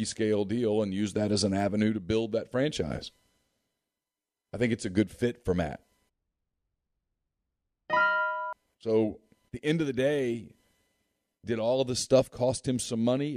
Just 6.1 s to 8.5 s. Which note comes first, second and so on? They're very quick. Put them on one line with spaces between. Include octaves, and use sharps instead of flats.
D#5 B5 F6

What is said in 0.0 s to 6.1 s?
scale deal and use that as an avenue to build that franchise. I think it's a good fit for Matt.